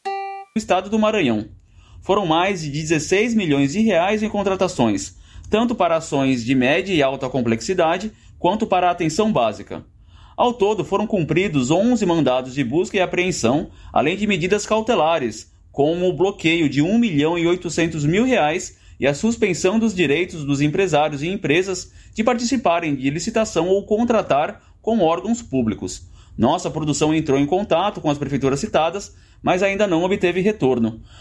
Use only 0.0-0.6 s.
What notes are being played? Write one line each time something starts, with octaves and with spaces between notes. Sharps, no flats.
G4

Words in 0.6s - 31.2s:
estado do Maranhão. Foram mais de 16 milhões de reais em contratações, tanto para ações de média e alta complexidade, quanto para a atenção básica. Ao todo, foram cumpridos 11 mandados de busca e apreensão, além de medidas cautelares, como o bloqueio de 1 milhão e 800 mil reais e a suspensão dos direitos dos empresários e empresas de participarem de licitação ou contratar com órgãos públicos. Nossa produção entrou em contato com as prefeituras citadas, mas ainda não obteve retorno.